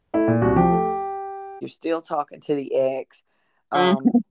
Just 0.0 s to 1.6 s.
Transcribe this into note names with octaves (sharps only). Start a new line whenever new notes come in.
A3 E4
A#2
C2 F#4
F3 G4
A3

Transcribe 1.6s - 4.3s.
You're still talking to the ex. Um, mm-hmm.